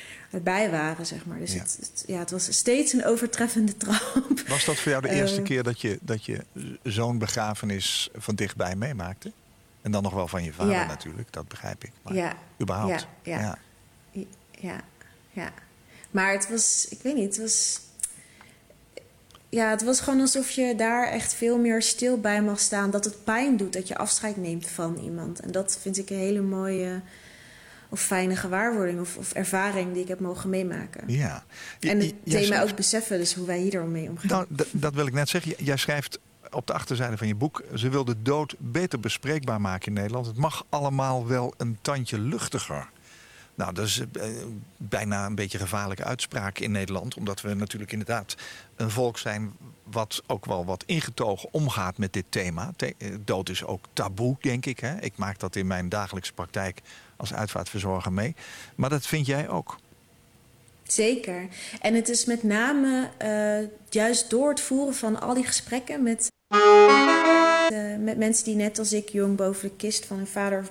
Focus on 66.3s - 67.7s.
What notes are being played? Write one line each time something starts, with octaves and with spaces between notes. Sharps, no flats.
G#3 G#4
C#4 C#5
E4
E4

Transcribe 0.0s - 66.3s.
erbij waren, zeg maar. Dus Ja. Het, het- ja, het was steeds een overtreffende trap. Was dat voor jou de eerste Eh. keer dat je, dat je zo'n begrafenis van dichtbij meemaakte? En dan nog wel van je vader Ja. natuurlijk, dat begrijp ik. Maar Ja. überhaupt. Ja, ja. Ja, ja. Maar het was, ik weet niet, het was. Ja, het was gewoon alsof je daar echt veel meer stil bij mag staan. Dat het pijn doet dat je afscheid neemt van iemand. En dat vind ik een hele mooie of fijne gewaarwording of, of ervaring die ik heb mogen meemaken. Ja. Je- En het thema schrijft- ook beseffen, dus hoe wij hier mee omgaan. Nou, dat wil ik net zeggen. Jij schrijft op de achterzijde van je boek... ze wil de dood beter bespreekbaar maken in Nederland. Het mag allemaal wel een tandje luchtiger. Nou, dat is eh, bijna een beetje een gevaarlijke uitspraak in Nederland. Omdat we natuurlijk inderdaad een volk zijn... wat ook wel wat ingetogen omgaat met dit thema. Eh, dood is ook taboe, denk ik. Hè? Ik maak dat in mijn dagelijkse praktijk als uitvaartverzorger mee. Maar dat vind jij ook. Zeker. En het is met name eh, juist door het voeren van al die gesprekken met,